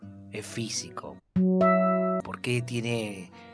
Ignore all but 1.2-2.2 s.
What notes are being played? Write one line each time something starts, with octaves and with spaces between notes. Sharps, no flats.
F#3
E5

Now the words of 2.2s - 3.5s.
¿Por qué tiene